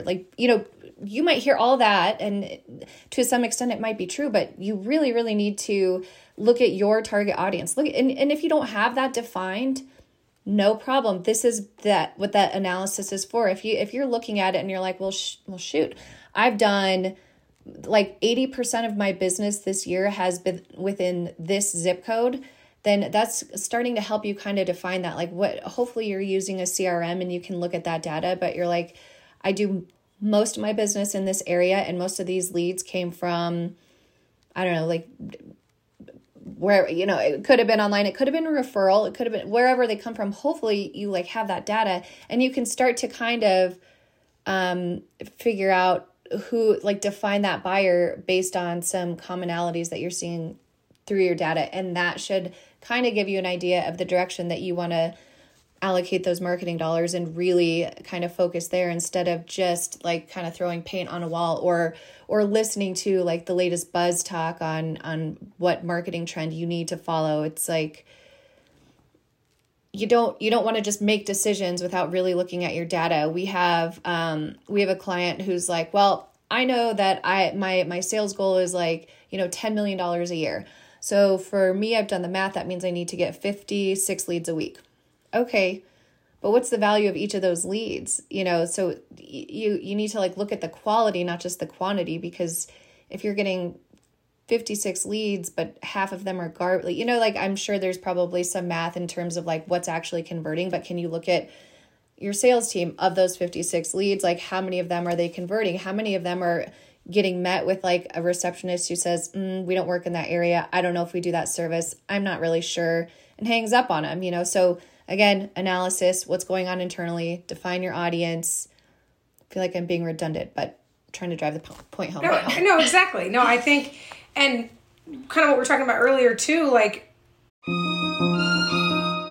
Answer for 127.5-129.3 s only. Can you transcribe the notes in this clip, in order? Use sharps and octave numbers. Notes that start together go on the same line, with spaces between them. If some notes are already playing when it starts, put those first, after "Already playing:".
F3 D#6
D#4
D#4
F3
D#4 F6
D#4
F3 D#6
D#4